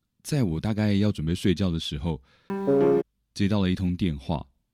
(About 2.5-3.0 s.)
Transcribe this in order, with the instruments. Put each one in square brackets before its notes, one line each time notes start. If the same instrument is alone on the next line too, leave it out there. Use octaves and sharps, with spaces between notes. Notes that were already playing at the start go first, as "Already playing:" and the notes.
Already playing: [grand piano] G3
[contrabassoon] C#3
[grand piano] F3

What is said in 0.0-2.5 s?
在我大概要准备睡觉的时候，